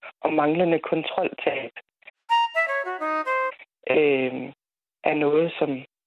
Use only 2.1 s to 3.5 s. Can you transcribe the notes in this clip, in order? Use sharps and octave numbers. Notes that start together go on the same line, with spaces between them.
A#5
E5
C#5
F#4
D#4
C5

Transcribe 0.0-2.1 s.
og manglende kontroltab